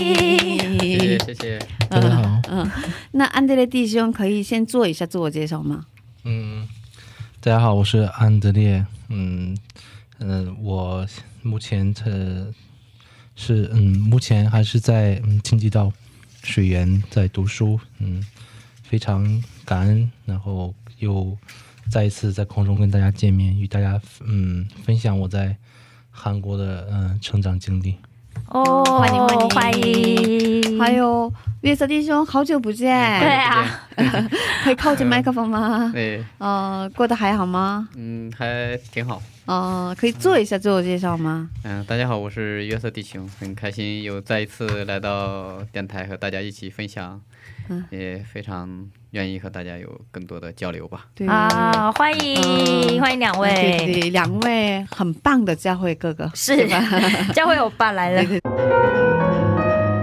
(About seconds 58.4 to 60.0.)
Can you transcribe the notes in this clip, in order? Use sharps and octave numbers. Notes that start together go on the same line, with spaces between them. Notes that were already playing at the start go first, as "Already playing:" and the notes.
B2 C5
B4
B2
A#4
G#3 B4
E2
F3 C#5
G#2
G#2 D#5
G#2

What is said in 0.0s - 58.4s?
谢谢谢谢。嗯大家好，嗯，那安德烈弟兄可以先做一下自我介绍吗？嗯，大家好，我是安德烈。嗯嗯、呃我目前呃是嗯，目前还是在嗯经济道水源在读书。嗯，非常感恩，然后又再一次在空中跟大家见面，与大家嗯分享我在韩国的嗯、呃成长经历。哦，欢迎欢迎欢迎。还有月色弟兄，好久不见，对啊，可以靠近麦克风吗？对，呃，过得还好吗？嗯，还挺好。呃，可以做一下自我介绍吗？嗯、大家好，我是约瑟弟兄，很开心又再一次来到电台和大家一起分享，嗯也非常愿意和大家有更多的交流吧。对啊，欢迎嗯欢迎两对对位，对，两位很棒的教会哥哥，是对吧？教会欧巴来了对。